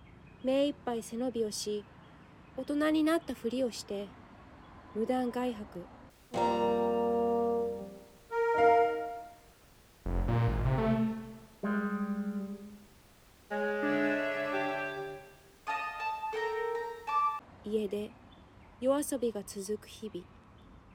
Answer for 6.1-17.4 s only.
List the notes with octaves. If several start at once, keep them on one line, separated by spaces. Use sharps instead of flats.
F2 G3 A#3 A#5
A#4
D#4 F5
F1
A#2
G#1
C3
A3
G3 G#3
G#3 C#5
D3 D4 E5
G4
D#5 F5 A5 D#6
A5
A4 A#4 G5 A#5
A#5
A5 D6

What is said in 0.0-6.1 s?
目いっぱい背伸びをし大人になったふりをして無断外泊